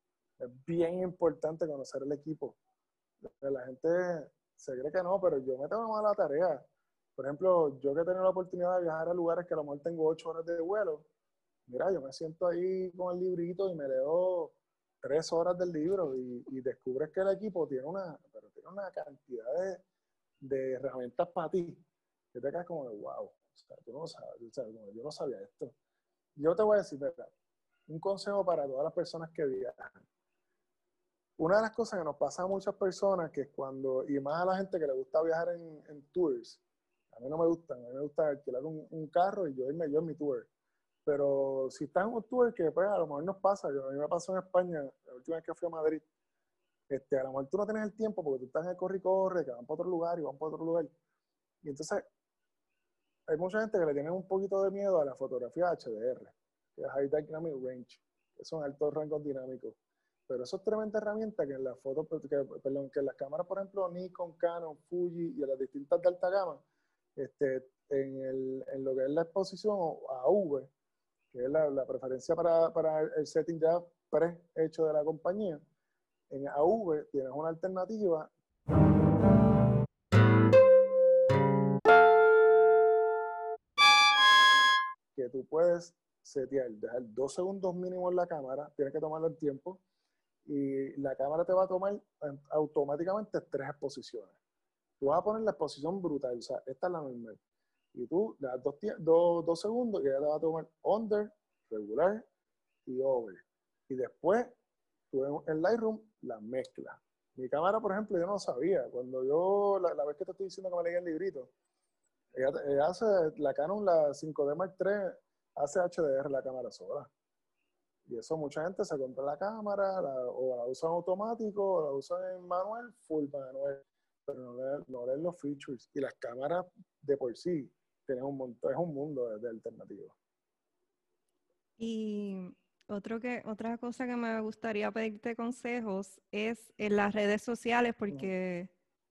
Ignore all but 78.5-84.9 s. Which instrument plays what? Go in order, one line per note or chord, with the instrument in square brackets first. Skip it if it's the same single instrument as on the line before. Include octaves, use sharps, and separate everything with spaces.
[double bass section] G#1 E2 D3 D#3 G3
C#2 A#2 C#3 G3 A3
B2 D3
[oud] A2 G3 B3
C5
C#3 G3
[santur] A4 F5
[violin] G#5 D6
C6 G#6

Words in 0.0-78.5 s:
Es bien importante conocer el equipo. La gente se cree que no, pero yo me tengo a la tarea. Por ejemplo, yo que he tenido la oportunidad de viajar a lugares que a lo mejor tengo ocho horas de vuelo, mira, yo me siento ahí con el librito y me leo tres horas del libro y, descubres que el equipo tiene una, pero tiene una cantidad de, de herramientas para ti que te quedas como de wow, o sea, tú no sabes, o sea, yo no sabía esto. Yo te voy a decir, ¿verdad? Un consejo para todas las personas que viajan. Una de las cosas que nos pasa a muchas personas, que es cuando, y más a la gente que le gusta viajar en, tours, a mí no me gusta, a mí me gusta alquilar un, un carro y yo irme yo en mi tour. Pero si estás en tour que pues, a lo mejor nos pasa, yo, a mí me pasó en España, la última vez que fui a Madrid, este, a lo mejor tú no tienes el tiempo porque tú estás en el corre y corre, que van para otro lugar y van para otro lugar. Y entonces hay mucha gente que le tiene un poquito de miedo a la fotografía HDR, que es High Dynamic Range, que son altos rangos dinámicos. Pero eso es tremenda herramienta que en las fotos, que, en las cámaras, por ejemplo, Nikon, Canon, Fuji y en las distintas de alta gama, este, en lo que es la exposición a V, que es la, preferencia para, para, el setting ya pre-hecho de la compañía, en AV tienes una alternativa